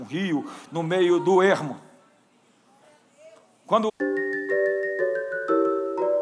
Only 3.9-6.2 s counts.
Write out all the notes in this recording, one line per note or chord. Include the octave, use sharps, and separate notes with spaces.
D4 G4 C5 A6
A#6
A6
G4 B4 D5 A#6
A6
A#6
F#4 A4 C#5 A6
G6
F#6
E4 G4 A#4 C#5 E6
E6
F#4 B4 D5 A#5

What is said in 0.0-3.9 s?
rio no meio do ermo. Quando